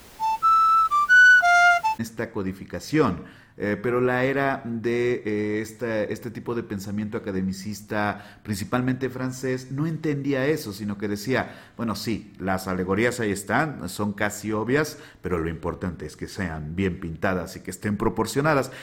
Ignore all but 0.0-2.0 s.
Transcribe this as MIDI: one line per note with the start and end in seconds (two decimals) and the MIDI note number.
0.20 0.35 81
0.42 0.86 88
0.90 1.04 86
1.08 1.39 90
1.42 1.77 77
1.83 1.91 81